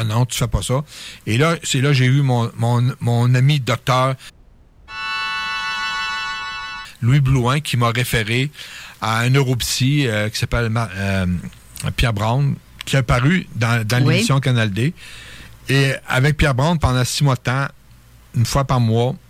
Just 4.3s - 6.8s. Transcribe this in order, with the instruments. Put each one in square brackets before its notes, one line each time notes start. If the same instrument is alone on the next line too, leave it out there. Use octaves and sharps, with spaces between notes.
[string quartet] A5 B5 C#6 E6 F#6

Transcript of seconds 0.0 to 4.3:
non, tu fais pas ça. Et là, c'est là, j'ai eu mon, mon, mon ami docteur